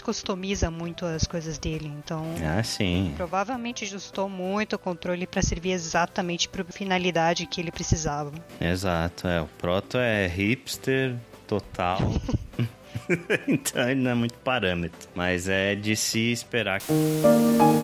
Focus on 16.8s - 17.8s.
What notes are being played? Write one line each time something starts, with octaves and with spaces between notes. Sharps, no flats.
D#3
A#3 D5
D#3 G#5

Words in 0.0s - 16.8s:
customiza muito as coisas dele. Então. Ah, sim. Provavelmente ajustou muito o controle para servir exatamente para a finalidade que ele precisava. Exato, é. O Proto é hipster total. então ele não é muito parâmetro. Mas é de se esperar